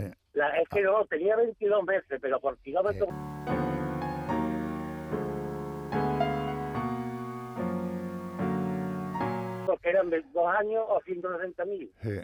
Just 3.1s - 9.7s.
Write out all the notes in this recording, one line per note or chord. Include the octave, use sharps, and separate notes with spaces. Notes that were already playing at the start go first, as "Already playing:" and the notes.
Already playing: D2 D3 F#3
D#2 D3 F3 B3 F#5
G#5
D#2 D#3 F#3 A#3 A#5
D2 D3 F3 G#3
D2 D3 G#3 B3 G#5
F5
F#5
B2 A#3 F#5
F#2 F3 A#3
F#2 D3 F#3 A#3
A#5
A#2 F#3 A#3 G#5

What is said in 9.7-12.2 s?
porque eran de dos años o 160 mil. Sí.